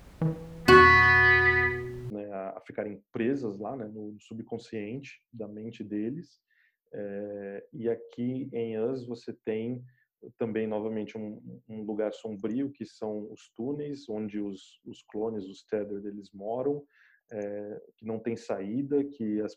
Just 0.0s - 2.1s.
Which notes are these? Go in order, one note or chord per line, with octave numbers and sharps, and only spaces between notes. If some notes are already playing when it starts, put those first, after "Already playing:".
E3
F2 B2 B3 F#4